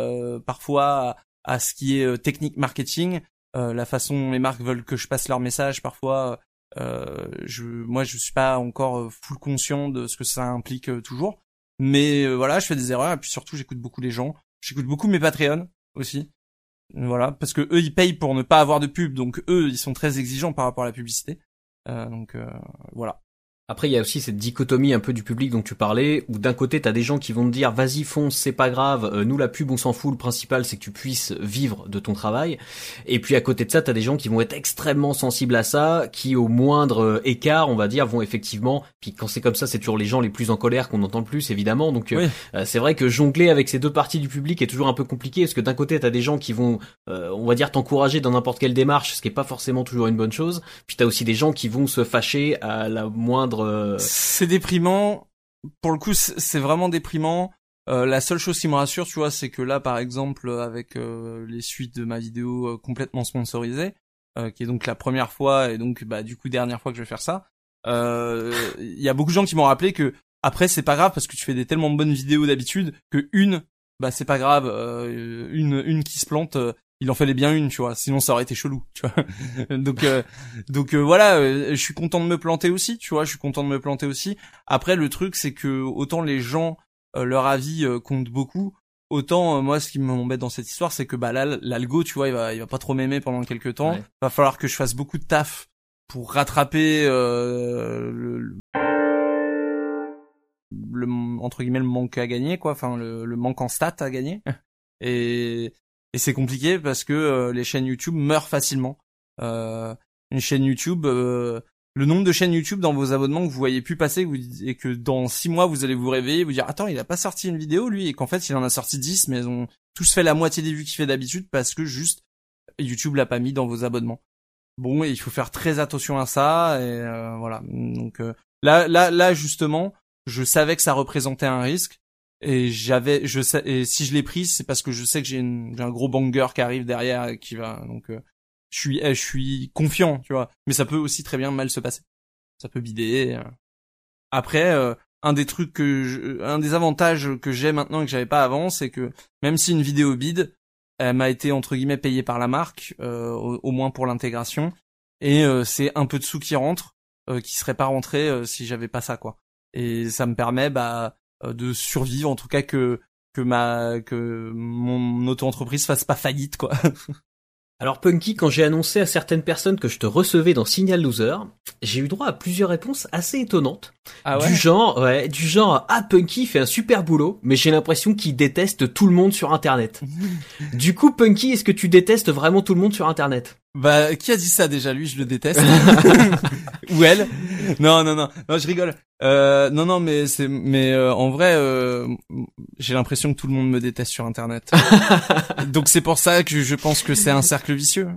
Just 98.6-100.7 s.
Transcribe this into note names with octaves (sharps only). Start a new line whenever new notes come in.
D4 A4 A#4 C5 G5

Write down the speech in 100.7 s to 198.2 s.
le, entre guillemets le manque à gagner, quoi. Enfin, le, le manque en stats à gagner. Et et c'est compliqué parce que euh, les chaînes YouTube meurent facilement. Euh, une chaîne YouTube, euh, le nombre de chaînes YouTube dans vos abonnements que vous voyez plus passer et que dans six mois vous allez vous réveiller et vous dire attends il a pas sorti une vidéo lui et qu'en fait il en a sorti 10 mais ils ont tous fait la moitié des vues qu'il fait d'habitude parce que juste YouTube l'a pas mis dans vos abonnements. Bon il faut faire très attention à ça et voilà donc là là là justement je savais que ça représentait un risque et j'avais je sais et si je l'ai prise c'est parce que je sais que j'ai un gros banger qui arrive derrière et qui va donc euh, je suis eh, je suis confiant tu vois. Mais ça peut aussi très bien mal se passer. Ça peut bider euh. après euh, un des trucs que un des avantages que j'ai maintenant et que j'avais pas avant c'est que même si une vidéo bide elle m'a été entre guillemets payée par la marque au, au, moins pour l'intégration. Et c'est un peu de sous qui rentre qui serait pas rentré si j'avais pas ça quoi. Et ça me permet bah euh, de survivre, en tout cas que que ma que mon auto-entreprise fasse pas faillite quoi. Alors Punky, quand j'ai annoncé à certaines personnes que je te recevais dans Signal Loser, j'ai eu droit à plusieurs réponses assez étonnantes. Ah ouais du genre, ouais, du genre, ah Punky fait un super boulot, mais j'ai l'impression qu'il déteste tout le monde sur Internet. du coup, Punky, est-ce que tu détestes vraiment tout le monde sur Internet? Bah, qui a dit ça déjà? Lui, je le déteste. Ou elle? Non, non, non, non, je rigole. Euh, non, non, mais c'est, mais euh, en vrai, euh, j'ai l'impression que tout le monde me déteste sur Internet. Donc c'est pour ça que je pense que c'est un cercle vicieux.